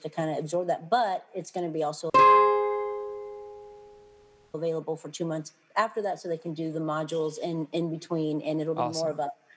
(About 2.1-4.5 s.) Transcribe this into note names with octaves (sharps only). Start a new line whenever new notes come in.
G#4 C5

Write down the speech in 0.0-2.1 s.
to kind of absorb that but it's going to be also